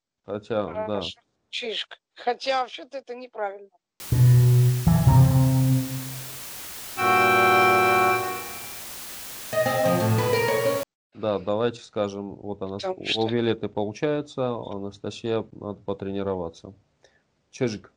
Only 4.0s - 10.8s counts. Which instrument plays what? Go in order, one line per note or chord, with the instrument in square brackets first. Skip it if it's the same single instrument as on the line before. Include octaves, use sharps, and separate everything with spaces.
[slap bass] B2
E3
C3 C4
[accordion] G2 A#2 F#4 G5 E6
[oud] D#5
C4
F3
A2
B4
A#4
C#5
C#4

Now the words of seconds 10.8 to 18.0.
Да, давайте скажем, вот она, Потому у Виолетты получается, а Анастасия, надо потренироваться. Чижг.